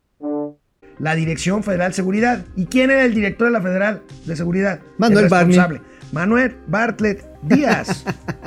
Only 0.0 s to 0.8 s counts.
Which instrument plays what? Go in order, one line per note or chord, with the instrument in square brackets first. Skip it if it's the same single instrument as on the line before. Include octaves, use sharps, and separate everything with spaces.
[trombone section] D3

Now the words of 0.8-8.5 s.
la Dirección Federal de Seguridad. ¿Y quién era el director de la Federal de Seguridad? Manuel El Barney. responsable. Manuel Bartlett Díaz.